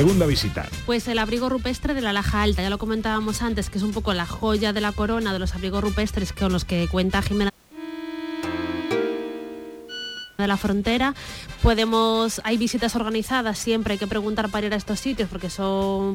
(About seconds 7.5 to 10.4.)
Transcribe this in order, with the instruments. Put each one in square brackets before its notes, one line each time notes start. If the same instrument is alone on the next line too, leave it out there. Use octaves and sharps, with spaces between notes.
[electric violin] D#4 E4
[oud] F2
A#3 G4
[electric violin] F#6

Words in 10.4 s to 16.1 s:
de la Frontera. Podemos, hay visitas organizadas, siempre hay que preguntar para ir a estos sitios porque son